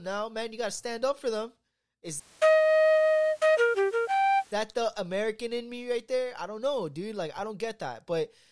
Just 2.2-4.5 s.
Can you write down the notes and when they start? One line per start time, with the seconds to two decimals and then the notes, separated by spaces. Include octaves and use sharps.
2.42 D#5
3.42 D#5
3.58 A#4
3.76 G4
3.92 A#4
4.08 G5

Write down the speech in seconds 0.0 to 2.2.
now, man. You got to stand up for them. Is